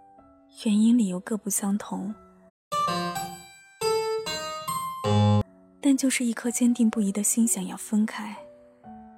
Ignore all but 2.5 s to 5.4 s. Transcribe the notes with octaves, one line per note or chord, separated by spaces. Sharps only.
D5
F3
G5
A4
D#4
C6
G#2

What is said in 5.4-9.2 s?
但就是一颗坚定不移的心想要分开。